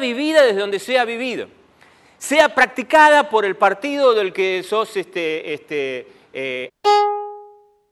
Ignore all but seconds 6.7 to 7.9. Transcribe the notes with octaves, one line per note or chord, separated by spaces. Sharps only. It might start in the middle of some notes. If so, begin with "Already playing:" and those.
G#4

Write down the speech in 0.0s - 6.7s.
vivida desde donde sea vivido, sea practicada por el partido del que sos este, este, eh,